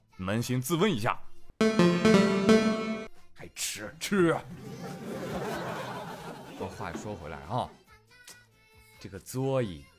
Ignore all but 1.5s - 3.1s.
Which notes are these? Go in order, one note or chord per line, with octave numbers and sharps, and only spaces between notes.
A3
F3
A3
G3
A3